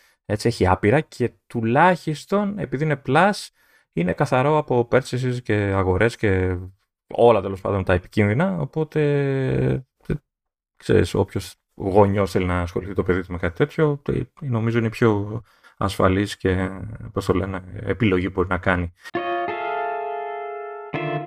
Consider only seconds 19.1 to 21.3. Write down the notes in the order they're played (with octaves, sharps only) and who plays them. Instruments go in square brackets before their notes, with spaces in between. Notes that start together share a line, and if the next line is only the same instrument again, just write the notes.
[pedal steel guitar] F4 C#5 D#5
G#4 A4 E5 F5
D3 D#3 F4 E5 F5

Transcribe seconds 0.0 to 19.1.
Έτσι έχει άπειρα και τουλάχιστον επειδή είναι plus είναι καθαρό από purchases και αγορές και όλα τέλος πάντων τα επικίνδυνα. Οπότε ξέρεις όποιος γονιός θέλει να ασχοληθεί το παιδί του με κάτι τέτοιο νομίζω είναι πιο ασφαλής και πώς το λένε, επιλογή που μπορεί να κάνει.